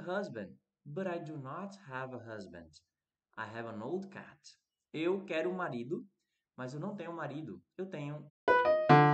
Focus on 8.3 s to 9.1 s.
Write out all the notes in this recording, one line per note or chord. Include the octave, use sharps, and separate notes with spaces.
B4
D#5
D3